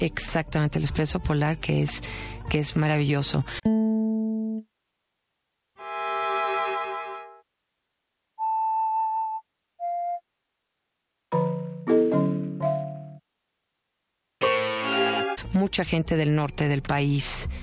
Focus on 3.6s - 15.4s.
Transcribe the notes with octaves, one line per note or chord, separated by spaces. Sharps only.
A3
G4 A#4 E5 G#5 C6
A5
F5
D3 F3 B4 A#5 B5
B3 E4 G4 A4 D#5
D3 F#3 C#4 D#5
D3 E5 F5
A2 A#4 C5 C#6
C#4 G4 F5 G#5 F6